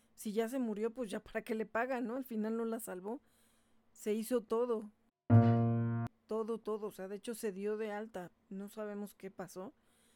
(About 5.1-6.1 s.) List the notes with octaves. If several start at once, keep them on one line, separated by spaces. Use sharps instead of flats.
A#2